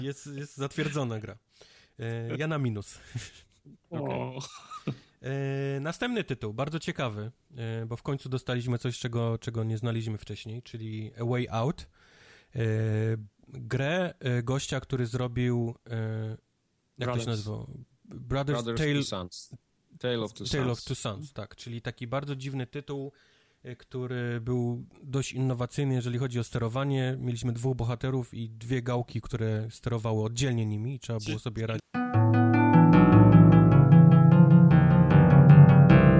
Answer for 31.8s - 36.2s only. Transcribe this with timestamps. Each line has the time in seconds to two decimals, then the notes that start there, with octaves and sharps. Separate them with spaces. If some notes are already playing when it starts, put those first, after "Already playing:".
31.94 B3
32.13 A2
32.34 B3
32.53 D4
32.73 E3
32.93 B1
33.12 A2
33.32 E3
33.52 E3
33.71 C#3
33.92 E3
34.11 E3
34.31 F3
34.50 F3
34.70 D#2
34.90 F3
35.10 G1
35.30 C#3
35.49 G1
35.69 C#3
35.89 C2